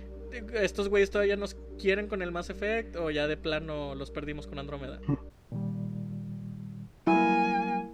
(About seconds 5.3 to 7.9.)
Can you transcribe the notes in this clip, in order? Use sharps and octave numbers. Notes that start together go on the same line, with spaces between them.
A#2 D#3 G3
F#3 G3 A#3 E4 G#5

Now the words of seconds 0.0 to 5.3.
de- estos güeyes todavía nos quieren con el Mass Effect o ya de plano los perdimos con Andrómeda.